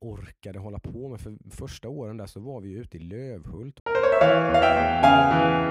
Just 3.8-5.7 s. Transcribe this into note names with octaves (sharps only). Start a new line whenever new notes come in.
A#4
C5
C#5
E5
E3 C#5 F5
E2
F5
E5 G5
E2
C#3 F5 G#5
E3